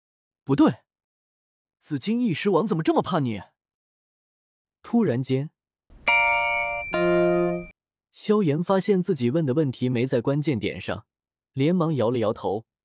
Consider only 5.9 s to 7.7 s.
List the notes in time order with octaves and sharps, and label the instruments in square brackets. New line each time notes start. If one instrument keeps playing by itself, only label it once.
[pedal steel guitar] D5 F5 A#5 [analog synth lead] C#7 [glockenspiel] D7
[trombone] F3 [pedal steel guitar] F4 [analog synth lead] D#5